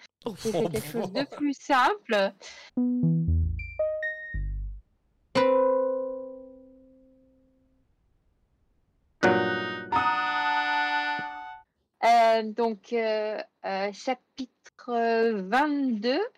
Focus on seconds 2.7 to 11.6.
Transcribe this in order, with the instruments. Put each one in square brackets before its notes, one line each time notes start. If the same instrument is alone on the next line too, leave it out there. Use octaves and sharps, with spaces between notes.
[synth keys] B3
E3
E2
A1
D7
D#5
A#6
G1
[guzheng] C4 B4
[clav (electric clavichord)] G2 A#2 F#3 [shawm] D#4 [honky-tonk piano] F#6
[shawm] D4 [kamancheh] F#5 A5 [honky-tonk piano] A#5 D#6